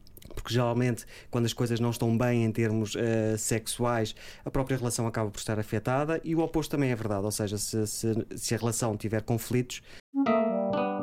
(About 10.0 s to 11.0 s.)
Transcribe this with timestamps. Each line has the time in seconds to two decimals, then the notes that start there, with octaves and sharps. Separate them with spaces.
10.14 C#4
10.26 A3 A#3 D#5 E5
10.48 G3
10.73 B3 D4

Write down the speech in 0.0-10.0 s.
porque geralmente quando as coisas não estão bem em termos uh, sexuais, a própria relação acaba por estar afetada e o oposto também é verdade, ou seja, se, se, se a relação tiver conflitos,